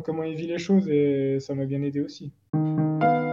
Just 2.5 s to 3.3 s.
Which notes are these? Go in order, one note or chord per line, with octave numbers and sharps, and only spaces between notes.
D#3
D#3
B3 F5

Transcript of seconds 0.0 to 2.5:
comment il vit les choses et ça m'a bien aidé aussi.